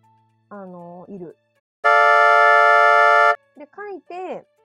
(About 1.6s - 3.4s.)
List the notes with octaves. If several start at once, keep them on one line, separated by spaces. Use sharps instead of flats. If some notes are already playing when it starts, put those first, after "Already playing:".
A4 D5 F5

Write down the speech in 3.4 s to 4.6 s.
で、書いて、